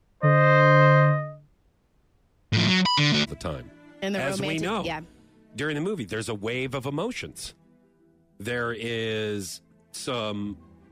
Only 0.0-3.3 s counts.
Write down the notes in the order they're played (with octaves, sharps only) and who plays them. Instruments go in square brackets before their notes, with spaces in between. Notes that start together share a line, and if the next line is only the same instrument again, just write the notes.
[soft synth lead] D3 [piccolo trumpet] C5 [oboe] D#5
[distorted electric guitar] A2 F3
F#3
B5
D3
A3 F#4